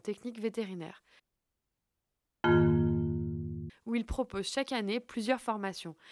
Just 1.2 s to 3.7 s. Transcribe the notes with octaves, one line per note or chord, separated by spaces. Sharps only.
F2 G#2 D#3 A#3 F4